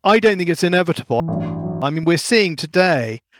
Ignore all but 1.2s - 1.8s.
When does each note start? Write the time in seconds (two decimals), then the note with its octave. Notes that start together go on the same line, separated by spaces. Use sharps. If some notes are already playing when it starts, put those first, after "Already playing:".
Already playing: E3
1.28 A1 G2 F#3
1.63 F#3